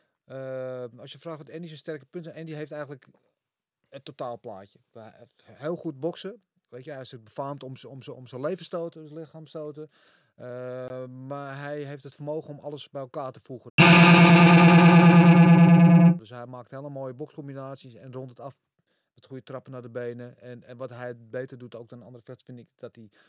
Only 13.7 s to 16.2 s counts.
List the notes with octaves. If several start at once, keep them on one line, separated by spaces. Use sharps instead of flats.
E3 F3